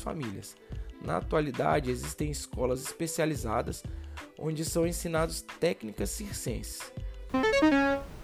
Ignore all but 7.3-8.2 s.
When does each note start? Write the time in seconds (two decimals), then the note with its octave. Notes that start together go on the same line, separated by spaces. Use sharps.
7.34 C4
7.43 A4
7.53 C#5
7.62 D#4
7.71 C#4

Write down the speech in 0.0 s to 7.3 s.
famílias. Na atualidade, existem escolas especializadas onde são ensinados técnicas circenses.